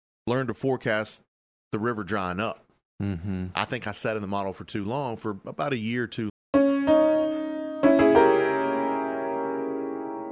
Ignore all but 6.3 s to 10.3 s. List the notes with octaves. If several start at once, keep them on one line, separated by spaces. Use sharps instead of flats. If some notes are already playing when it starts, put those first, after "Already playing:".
C#4
D#4
C#4 E4
E4 G#4
G4 A#4